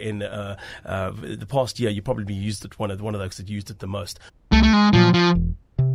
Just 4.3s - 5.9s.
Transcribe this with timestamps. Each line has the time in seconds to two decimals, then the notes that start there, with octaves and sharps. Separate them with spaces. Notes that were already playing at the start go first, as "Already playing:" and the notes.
4.52 C2 A3
4.63 A3
4.73 G#3
4.93 A#2 F3 F#3
5.14 F3
5.35 E1
5.79 C3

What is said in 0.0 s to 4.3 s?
In uh, uh, the past year, you probably used it one of one of those that used it the most.